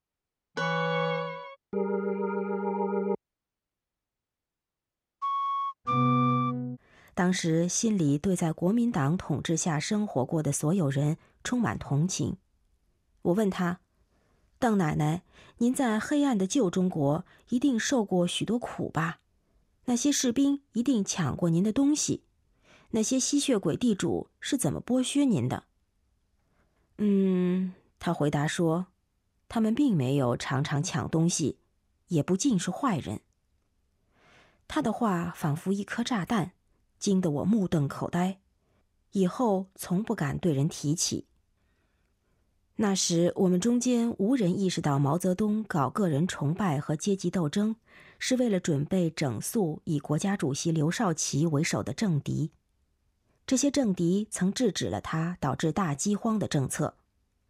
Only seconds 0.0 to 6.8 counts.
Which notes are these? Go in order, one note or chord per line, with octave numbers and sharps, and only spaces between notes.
E3 B4 C#5 C#6
G3 G#4 A#4
C#6
C3 B3 D6